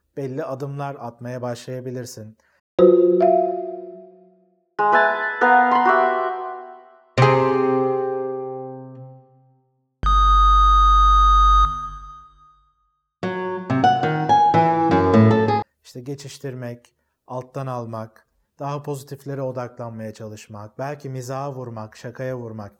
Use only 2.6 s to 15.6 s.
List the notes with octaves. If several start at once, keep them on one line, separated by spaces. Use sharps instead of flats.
F#3 F4 F#4 B4 C5
E5 F5
G#3
B4 E5 G#5 A5
B3 A#4 F5
B5 C6
F#4 G4 E5
C3 G#4
G1 D#6
F#3
C3
F#5
D#3
G#5
E3
F#2
A2
A4
G#4